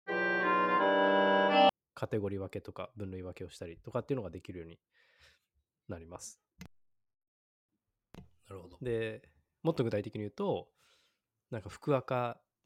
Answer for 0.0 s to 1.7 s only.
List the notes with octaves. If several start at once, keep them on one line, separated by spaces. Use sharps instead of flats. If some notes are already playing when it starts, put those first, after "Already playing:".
E2 B2 F#3 F4 G4
F#4
D#4 F4
F4
G2 D#3 G3 D4 E4
D#3 G3 C4 D4